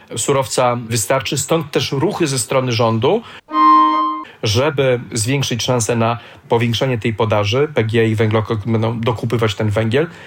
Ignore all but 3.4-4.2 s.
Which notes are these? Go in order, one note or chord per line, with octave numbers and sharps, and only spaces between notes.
D#4 C6